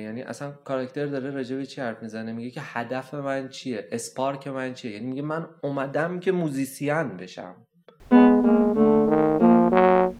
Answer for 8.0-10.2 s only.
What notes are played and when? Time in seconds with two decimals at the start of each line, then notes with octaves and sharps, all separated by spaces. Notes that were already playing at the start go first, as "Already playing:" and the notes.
8.12 G#3 B3
8.43 G#3 A#3
8.76 D3 A3
9.08 D#3
9.40 F3 A#3
9.72 F#3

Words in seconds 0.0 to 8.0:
یعنی اصلا کاراکتر داره راجع به چی حرف می‌زنه؟ میگه که هدف من چیه؟ اسپارک من چیه؟ یعنی میگه من اومدم که موزیسین بشم.